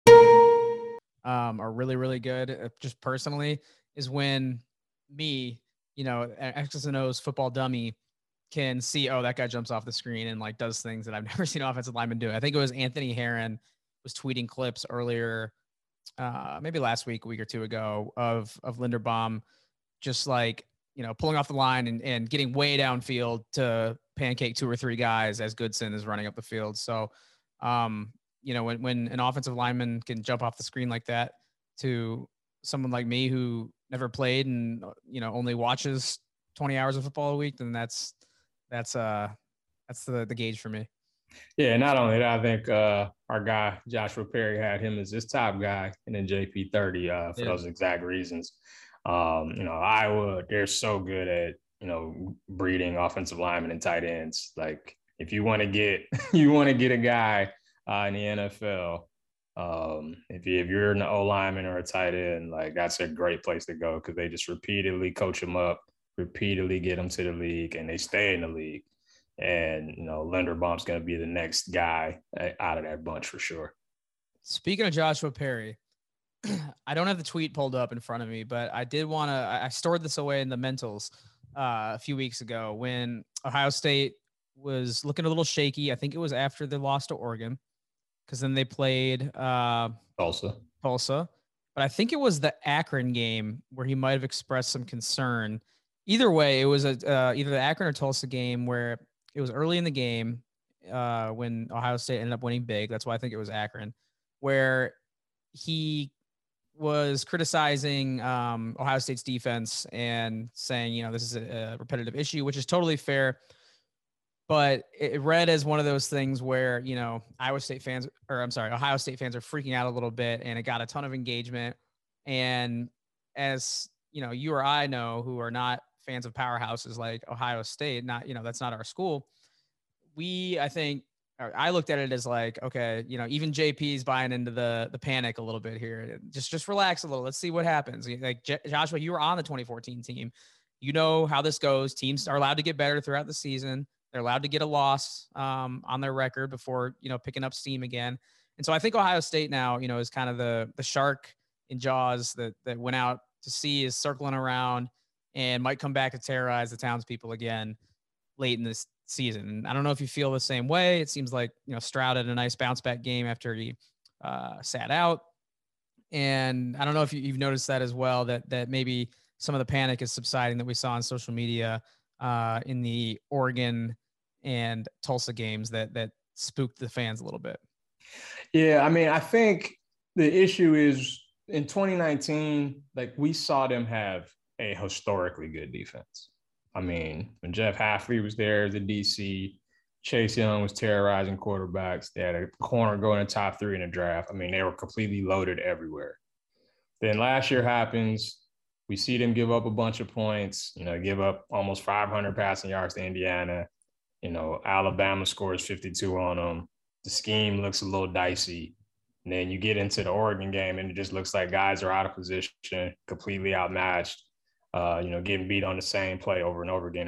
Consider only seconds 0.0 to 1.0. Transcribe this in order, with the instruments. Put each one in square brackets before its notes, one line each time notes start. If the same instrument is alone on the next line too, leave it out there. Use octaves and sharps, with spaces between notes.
[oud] A#4